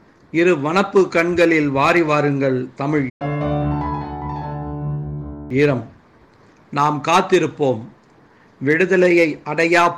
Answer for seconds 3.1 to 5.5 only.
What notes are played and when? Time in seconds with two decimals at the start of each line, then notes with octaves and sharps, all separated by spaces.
3.21 D3 C#5 F5
3.41 D2 D5 F#5
3.62 D2
3.71 A5
3.81 D2 G#5 B5
3.94 G#5
4.01 D2 F#5 A5
4.21 D2 B5
4.29 A5
4.36 G#5
4.41 D3 F#5 A5
4.62 D2
4.82 D2
5.01 D2
5.21 D2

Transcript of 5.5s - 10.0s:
ஈரம். நாம் காத்திருப்போம். விடுதலையை அடையா